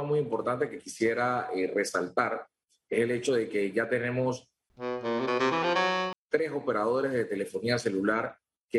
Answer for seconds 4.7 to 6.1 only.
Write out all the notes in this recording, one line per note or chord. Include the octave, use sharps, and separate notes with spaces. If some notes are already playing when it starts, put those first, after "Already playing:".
B2
A#2
C3
B2
C3
E3
F3
F#3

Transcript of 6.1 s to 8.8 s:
tres operadores de telefonía celular que